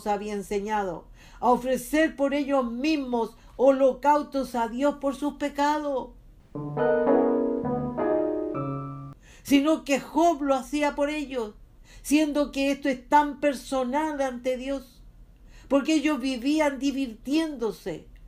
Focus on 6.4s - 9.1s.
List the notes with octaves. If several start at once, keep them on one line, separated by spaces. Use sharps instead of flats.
D3
B3 A4 A#4 D#5 F#6
B3 C#4 E4 G#4 A#4
D2 B3
D#4 F4 F#4 G#4 D5
C#3 D6 E6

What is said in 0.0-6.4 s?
había enseñado a ofrecer por ellos mismos holocaustos a Dios por sus pecados,